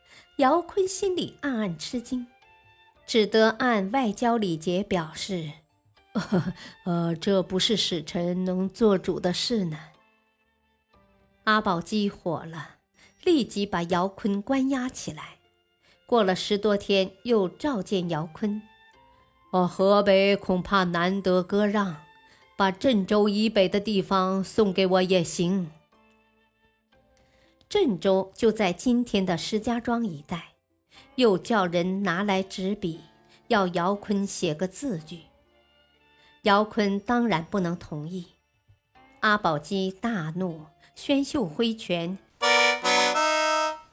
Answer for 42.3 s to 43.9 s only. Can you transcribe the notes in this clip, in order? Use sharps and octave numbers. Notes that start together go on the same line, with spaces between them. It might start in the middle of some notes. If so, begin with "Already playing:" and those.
B3 A#4 D5
F#3 B3 D4
D#4 E5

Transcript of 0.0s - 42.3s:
姚坤心里暗暗吃惊，只得按外交礼节表示：“呃，这不是使臣能做主的事呢。”阿宝激火了，立即把姚坤关押起来。过了十多天，又召见姚坤：“我河北恐怕难得割让，把郑州以北的地方送给我也行。郑州就在今天的石家庄一带，又叫人拿来纸笔，要姚坤写个字据。姚坤当然不能同意。阿保机大怒，宣袖挥拳，